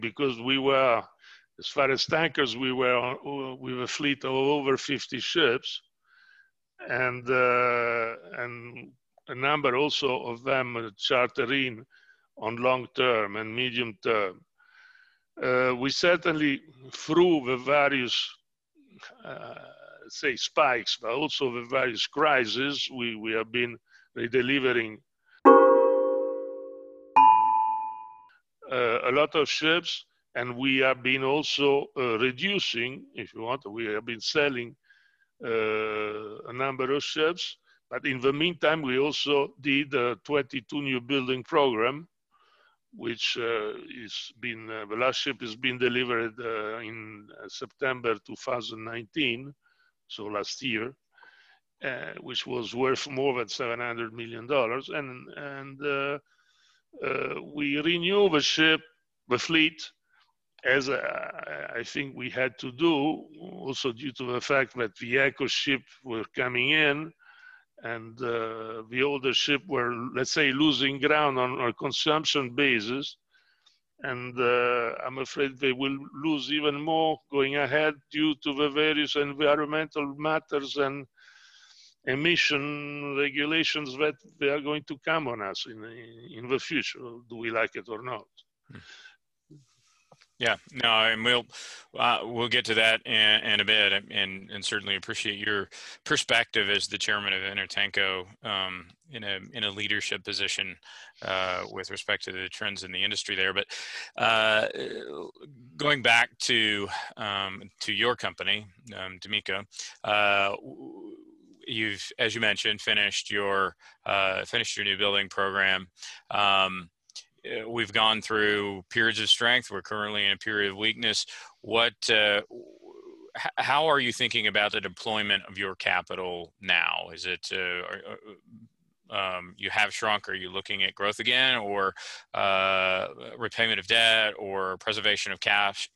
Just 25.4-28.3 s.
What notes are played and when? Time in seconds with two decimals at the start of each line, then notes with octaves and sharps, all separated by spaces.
25.45 D4 F4 G4 A#4 C5 C#6
27.16 A5 B5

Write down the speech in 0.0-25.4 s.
because we were as far as tankers we were with a fleet of over 50 ships and uh, and a number also of them chartering on long term and medium term uh, we certainly, through the various, uh, say, spikes, but also the various crises, we, we have been redelivering